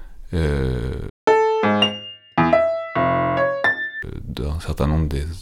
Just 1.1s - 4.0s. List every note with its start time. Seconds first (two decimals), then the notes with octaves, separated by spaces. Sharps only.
1.27 A4
1.63 G#2
1.82 F7
2.38 E2
2.53 E5
2.95 F1
3.37 C#5
3.64 A6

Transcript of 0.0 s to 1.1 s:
euh,